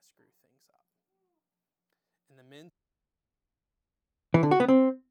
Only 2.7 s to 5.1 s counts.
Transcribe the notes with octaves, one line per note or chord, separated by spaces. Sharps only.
E3
D3
F#4
B3
C4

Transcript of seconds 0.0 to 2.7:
screw things up. And the men